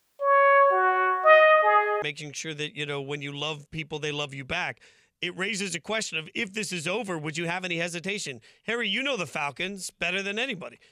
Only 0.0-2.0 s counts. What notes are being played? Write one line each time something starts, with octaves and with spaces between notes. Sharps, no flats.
C#5
F#4
D#5
G#4